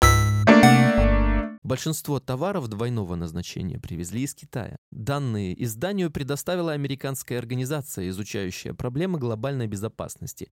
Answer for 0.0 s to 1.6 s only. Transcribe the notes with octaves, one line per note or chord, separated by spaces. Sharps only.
C#2 G#2 E6 B6
A3 A#3 D4
C3 F#5
G1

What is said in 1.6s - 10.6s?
Большинство товаров двойного назначения назначения привезли из Китая. Данные изданию предоставила американская организация, изучающая проблемы глобальной безопасности.